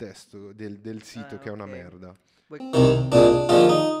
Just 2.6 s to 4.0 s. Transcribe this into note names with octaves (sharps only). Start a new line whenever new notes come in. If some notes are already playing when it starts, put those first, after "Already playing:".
Already playing: C4
C2 C3 D#3
C2 A#2 G#3 D4
D#2 D3 F3 G#3 F4
D#4